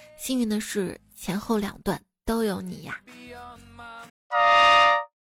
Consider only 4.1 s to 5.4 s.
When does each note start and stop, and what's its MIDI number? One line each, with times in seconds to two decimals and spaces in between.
4.33 5.00 74
4.33 5.00 77
4.33 5.00 82
4.33 5.00 87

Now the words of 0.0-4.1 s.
幸运的是，前后两段都有你呀。